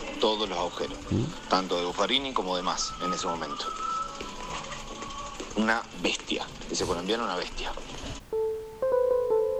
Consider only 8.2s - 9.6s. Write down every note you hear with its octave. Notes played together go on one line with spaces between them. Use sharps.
A4
C5
B4
B4
A4